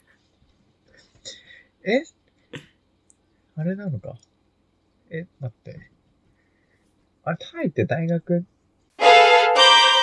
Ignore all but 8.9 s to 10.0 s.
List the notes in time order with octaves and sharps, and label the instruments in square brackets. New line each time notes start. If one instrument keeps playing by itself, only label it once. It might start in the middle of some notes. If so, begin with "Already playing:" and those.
[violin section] G#4 A4 B4 F5
C5 A#5 B5 D6 G6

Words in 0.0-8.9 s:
え？あれなのか？え、待って。あれ、タイって大学、